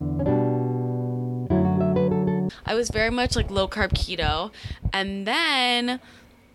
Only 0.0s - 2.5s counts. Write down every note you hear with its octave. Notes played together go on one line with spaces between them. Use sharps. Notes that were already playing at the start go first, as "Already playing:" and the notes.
Already playing: E2 D3
C#4
B2 G3 D4
F#2 D3 F#3 A3 E4
F#4
E5
B4
A4
A4